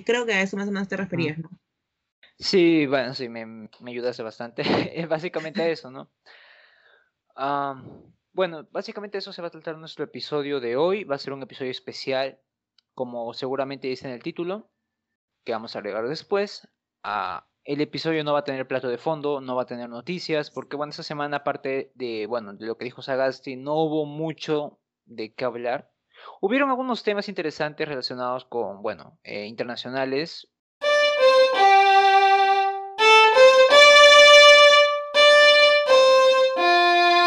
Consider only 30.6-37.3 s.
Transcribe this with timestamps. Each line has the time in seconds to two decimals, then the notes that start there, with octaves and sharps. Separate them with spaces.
30.83 D5
31.19 C5
31.55 G4
32.99 A4
33.35 C5
33.71 D5
35.15 D5
35.87 C5
36.59 F4